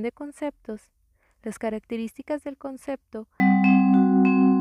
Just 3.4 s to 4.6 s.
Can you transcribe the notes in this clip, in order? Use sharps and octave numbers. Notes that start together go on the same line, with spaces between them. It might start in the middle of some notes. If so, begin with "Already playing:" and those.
Already playing: G3 C4 F#5
C4
F#4
C4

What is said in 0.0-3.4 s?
de conceptos, las características del concepto